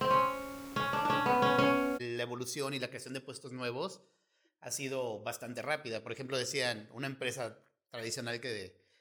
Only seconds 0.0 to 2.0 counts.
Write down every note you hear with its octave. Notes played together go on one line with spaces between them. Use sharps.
C4
C#4
C#4
D4
C#4 D4
B3
C#4
C#4